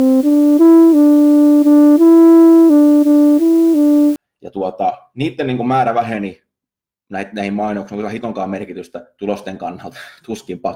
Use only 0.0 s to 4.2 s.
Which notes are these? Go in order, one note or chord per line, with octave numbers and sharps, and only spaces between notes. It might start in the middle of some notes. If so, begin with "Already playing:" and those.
Already playing: C4
D4
E4
D4
D4
E4
D4
D4
E4
D4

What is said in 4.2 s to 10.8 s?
Ja tuota, niiden niin kuin määrä väheni näihin, näihin mainoksiin, onko hitonkaan merkitystä tulosten kannalta, tuskinpa.